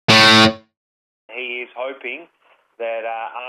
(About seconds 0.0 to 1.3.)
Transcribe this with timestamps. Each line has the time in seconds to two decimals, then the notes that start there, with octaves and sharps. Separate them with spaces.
0.10 A2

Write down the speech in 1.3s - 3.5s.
he is hoping that uh,